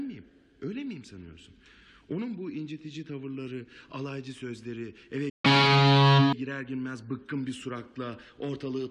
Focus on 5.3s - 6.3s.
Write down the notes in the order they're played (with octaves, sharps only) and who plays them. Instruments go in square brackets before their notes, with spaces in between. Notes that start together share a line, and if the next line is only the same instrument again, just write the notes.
[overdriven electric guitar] C#3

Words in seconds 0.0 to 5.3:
miyim? Öyle miyim sanıyorsun? Onun bu incitici tavırları, alaycı sözleri, eve